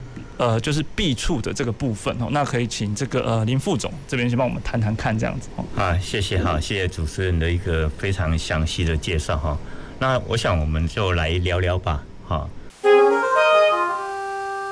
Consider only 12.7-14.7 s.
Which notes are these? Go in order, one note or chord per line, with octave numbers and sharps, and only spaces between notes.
C4 G#4
C#4
A#4
C5
A#4 D#5
G#4
F4
G4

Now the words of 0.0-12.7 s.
呃，就是弊处的这个部分哦，那可以请这个呃林副总这边先帮我们谈谈看这样子哦。啊，谢谢哈，谢谢主持人的一个非常详细的介绍哈。那我想我们就来聊聊吧哈。